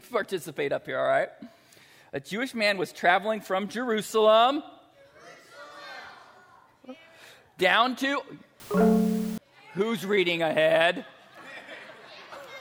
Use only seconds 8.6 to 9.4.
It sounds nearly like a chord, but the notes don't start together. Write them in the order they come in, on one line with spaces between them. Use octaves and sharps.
G#4 F#3 A4 A3